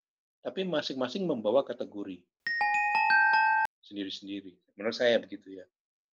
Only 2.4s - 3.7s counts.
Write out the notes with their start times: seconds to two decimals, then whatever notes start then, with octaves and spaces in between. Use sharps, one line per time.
2.47 A#6
2.61 G#5
2.74 D#7
2.95 A5
3.10 G6
3.33 A5